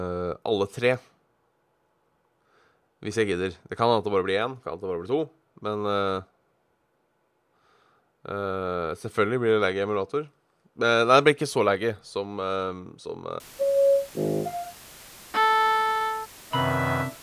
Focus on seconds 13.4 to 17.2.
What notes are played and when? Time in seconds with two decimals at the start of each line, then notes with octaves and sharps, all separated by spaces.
13.60 C#5
14.15 G#1
14.45 F5
15.34 A4
16.53 F#2 C3 D#3 D4 E4 B4 E5 B5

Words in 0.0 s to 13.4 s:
alle tre. Hvis jeg gidder. Det kan hende det bare blir én, kan hende det bare blir to. Men uh, Uh, selvfølgelig blir det laggy emulator. Nei, det blir ikke så laggy som, uh, som,